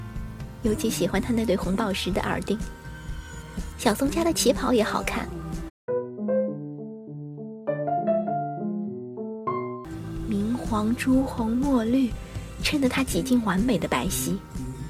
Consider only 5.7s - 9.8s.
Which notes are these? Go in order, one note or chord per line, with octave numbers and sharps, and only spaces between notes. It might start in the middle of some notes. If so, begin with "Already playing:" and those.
B2 B4
G#3
C5
D3
A3
D3
A3
D3 D5
F5
F3 G#3
E5
D3 F5
F3 G#3
B2
A3
B2 C6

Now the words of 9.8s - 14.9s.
明黄、朱红、墨绿，衬得她几近完美的白皙。